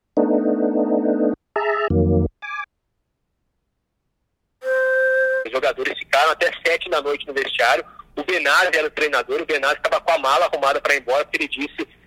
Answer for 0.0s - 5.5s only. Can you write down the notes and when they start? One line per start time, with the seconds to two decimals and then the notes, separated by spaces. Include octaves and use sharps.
0.17 A3 B3 D4 D#4
1.56 G#4 E5 A5 A#5
1.90 F2 D#3 F#3 A#3
2.42 G#5 D6
4.63 C5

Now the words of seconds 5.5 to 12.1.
Os jogadores ficaram até sete da noite no vestiário. O Benazzi era o treinador, o Benazzi estava com a mala arrumada para ir embora, porque ele disse